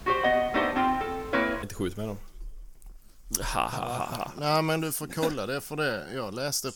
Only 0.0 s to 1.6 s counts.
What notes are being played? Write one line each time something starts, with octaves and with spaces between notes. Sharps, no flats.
F#4 G4 C5
B3 D#5 F#5
A3 B3 D4 D#4 G4 C5
C4 F4 G5
A4
A#3 C4 E4 B4 C#5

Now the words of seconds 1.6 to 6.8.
inte skjuter med dem. Ha, ha, ha, ha. Nej men du får kolla det för det. Jag läste